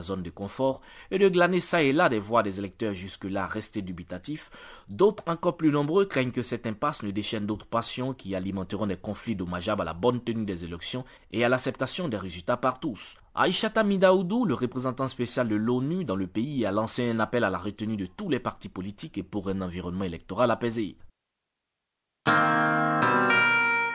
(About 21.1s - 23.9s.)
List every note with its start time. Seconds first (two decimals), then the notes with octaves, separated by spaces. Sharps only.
22.27 D#3 A#3 C4
23.02 B2 G3 C4
23.30 A#4